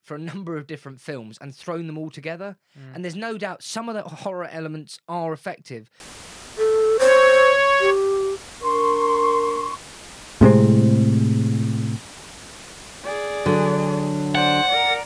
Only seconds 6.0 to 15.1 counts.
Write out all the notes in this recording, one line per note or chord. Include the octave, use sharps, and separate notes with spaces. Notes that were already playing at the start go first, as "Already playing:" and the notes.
A4
C5 C#5
G4
D4 A#4 C6 C#6
A2 C3 G#3 C4
G#4 D5
D3 F#3
C5 D5 F#5
A#4 D5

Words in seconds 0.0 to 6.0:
for a number of different films and thrown them all together. Mm. And there's no doubt some of the horror elements are effective.